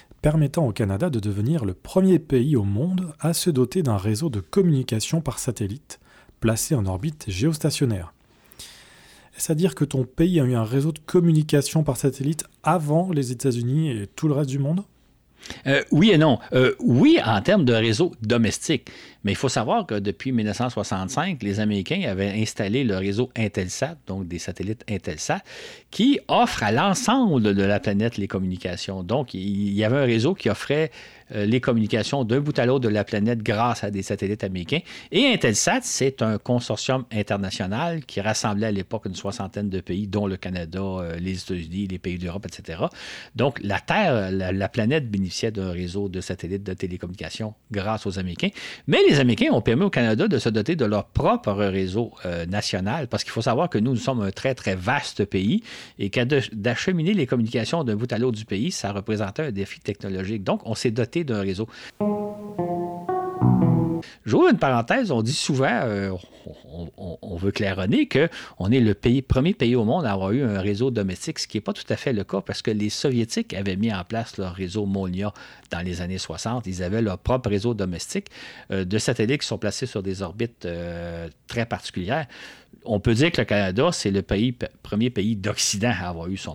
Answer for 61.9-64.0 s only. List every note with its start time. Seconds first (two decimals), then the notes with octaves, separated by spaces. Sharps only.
62.01 G#3
62.59 F3
63.09 F#4
63.41 B1
63.62 E3